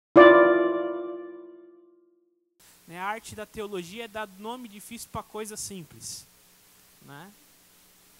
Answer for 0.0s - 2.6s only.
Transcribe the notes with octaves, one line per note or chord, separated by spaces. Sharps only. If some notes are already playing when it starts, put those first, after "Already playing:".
E4 F4 D5